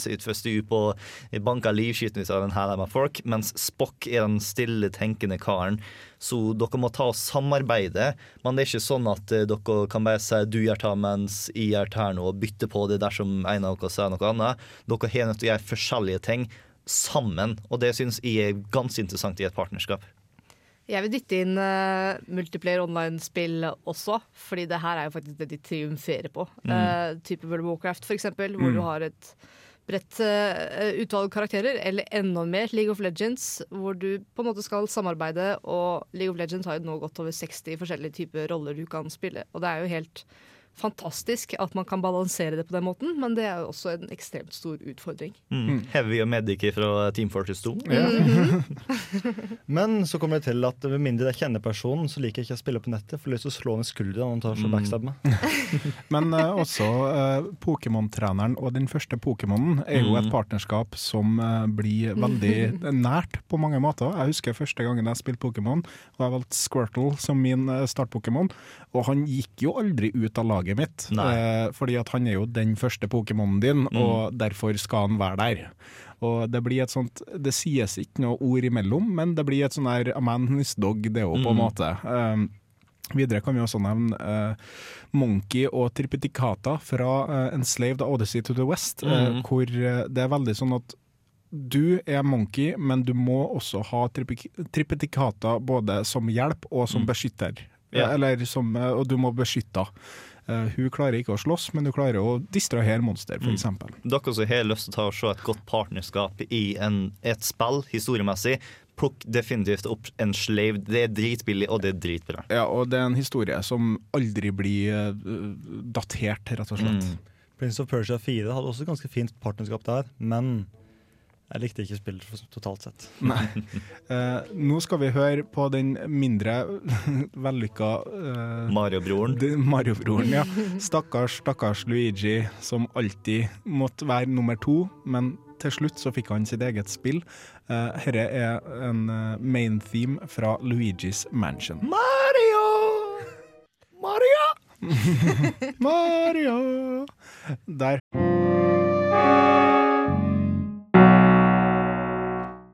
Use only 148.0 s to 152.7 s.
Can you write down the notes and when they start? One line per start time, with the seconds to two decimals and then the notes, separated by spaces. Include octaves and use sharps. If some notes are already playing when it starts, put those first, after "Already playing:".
148.14 G2 C3 F3
148.48 D5
149.13 C#4 F#4 G#4
150.08 F#1 G#3
150.94 B1 F#3